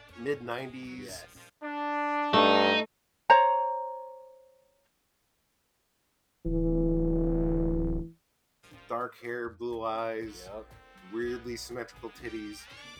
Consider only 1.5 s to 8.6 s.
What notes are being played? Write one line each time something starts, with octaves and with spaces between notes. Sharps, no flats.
D4
G2 A3 D#4
C5 C#5 A#5
D1 E3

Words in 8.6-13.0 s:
dark hair, blue eyes, Yep. weirdly symmetrical titties.